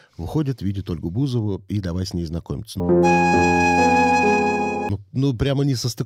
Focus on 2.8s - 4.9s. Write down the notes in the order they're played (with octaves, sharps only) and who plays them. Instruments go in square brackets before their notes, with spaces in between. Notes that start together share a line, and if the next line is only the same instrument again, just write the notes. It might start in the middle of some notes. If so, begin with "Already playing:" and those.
Already playing: [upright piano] F2
F3
[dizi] G#5
[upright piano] F2
B3
G#3